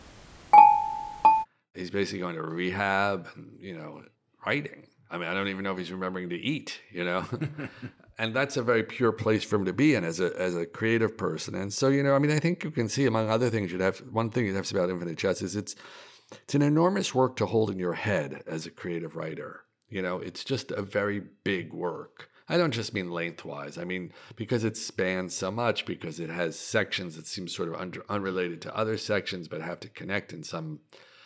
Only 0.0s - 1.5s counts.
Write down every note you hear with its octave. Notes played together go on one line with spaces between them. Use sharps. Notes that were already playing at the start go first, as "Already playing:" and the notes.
G#5
A5
A5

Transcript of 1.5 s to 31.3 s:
He's basically going to rehab and, you know, writing. I mean, I don't even know if he's remembering to eat, you know? and that's a very pure place for him to be in as a, as a creative person. And so, you know, I mean, I think you can see among other things you'd have, one thing you'd have to say about Infinite Jest is it's, it's an enormous work to hold in your head as a creative writer. You know, it's just a very big work. I don't just mean lengthwise. I mean because it spans so much, because it has sections that seem sort of under, unrelated to other sections, but have to connect in some